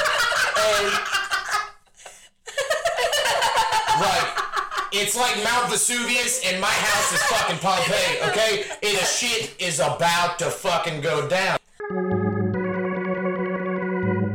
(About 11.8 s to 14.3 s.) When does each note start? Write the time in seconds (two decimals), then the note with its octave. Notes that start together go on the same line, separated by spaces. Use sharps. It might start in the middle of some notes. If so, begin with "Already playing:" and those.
Already playing: G#4
11.90 F#3
12.11 G#2
12.33 F#3
12.54 F#3 B4
12.64 C#5
12.74 F#3 B4
12.85 C#5
12.95 F#3 B4
13.05 C#5
13.15 F#3 B4
13.25 C#5
13.36 F#3 B4
13.46 C#5
13.55 F#3 B4
13.66 C#5
13.76 B4
13.82 F#3
14.03 G#2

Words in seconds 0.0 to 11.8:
and like it's like Mount Vesuvius and my house is fucking Pompeii, okay? And the shit is about to fucking go down.